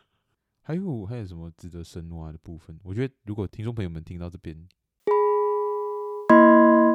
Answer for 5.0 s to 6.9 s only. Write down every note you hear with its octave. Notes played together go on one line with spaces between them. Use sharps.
G#4 B5
A#3 E4 D#5 B5 C6 G#6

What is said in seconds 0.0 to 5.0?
还有还有什么值得深挖的部分？我觉得如果听众朋友们听到这边。